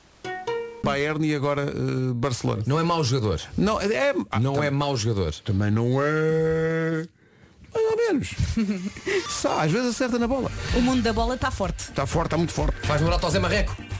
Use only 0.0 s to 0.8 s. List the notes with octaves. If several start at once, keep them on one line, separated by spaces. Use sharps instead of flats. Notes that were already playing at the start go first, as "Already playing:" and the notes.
F#4
A#4